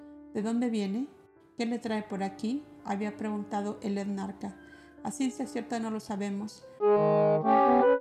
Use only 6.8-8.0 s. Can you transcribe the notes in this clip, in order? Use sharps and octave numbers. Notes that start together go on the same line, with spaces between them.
G#3 G#4
D#3
A3 C#4 G4
B3
C#4 B4